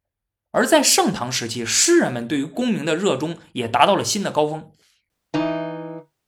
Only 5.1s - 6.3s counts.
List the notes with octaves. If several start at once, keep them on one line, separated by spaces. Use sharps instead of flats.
E3 D#4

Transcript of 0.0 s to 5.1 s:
而在盛唐时期，诗人们对于功名的热衷也达到了新的高峰，